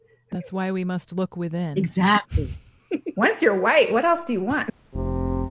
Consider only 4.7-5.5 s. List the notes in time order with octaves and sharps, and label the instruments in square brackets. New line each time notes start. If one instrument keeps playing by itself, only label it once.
[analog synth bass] F1 [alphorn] C3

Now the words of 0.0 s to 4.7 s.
That's why we must look within. Exactly. Once you're white, what else do you want?